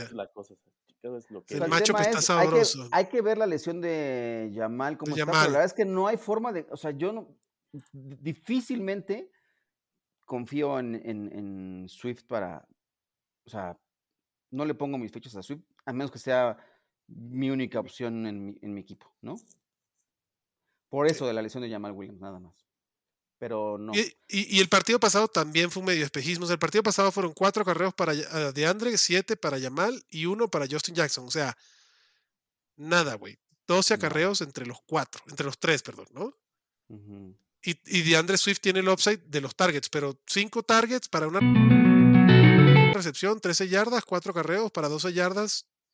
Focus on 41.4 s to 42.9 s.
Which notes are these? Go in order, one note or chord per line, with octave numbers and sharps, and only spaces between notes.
B1 B3
B1 A3
F#3 B3
F#3
B1
F#3
B2 F#4 A4
F#3 D#4 F#4
C#3 A4
B4
F#4 A4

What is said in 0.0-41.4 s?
es La cosa, Chicago es lo que El O sea, macho que está es, hay sabroso. Hay que, ver la lesión de Yamal, cómo De está, Yamal. pero la verdad es que no hay forma de. O sea, yo no. Di- Difícilmente confío en, en- en Swift para. O sea, no le pongo mis fechas a Swift, a menos que sea mi única opción en mi, en mi equipo, ¿no? Por eso de la lesión de Jamal Williams, nada más. Pero no. Y, y- y el partido pasado también fue un medio espejismo. O sea, el partido pasado fueron cuatro carreos para ah, DeAndre, siete para Yamal y uno para Justin Jackson. O sea, nada, güey. 12 No. acarreos entre los cuatro, entre los tres, perdón, ¿no? Ujú. Y, y DeAndre Swift tiene el upside de los targets, pero cinco targets para una